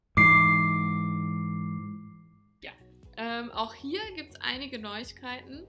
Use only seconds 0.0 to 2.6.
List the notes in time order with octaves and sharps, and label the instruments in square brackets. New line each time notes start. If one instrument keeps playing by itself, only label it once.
[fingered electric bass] G#2 E3 [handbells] D6 C7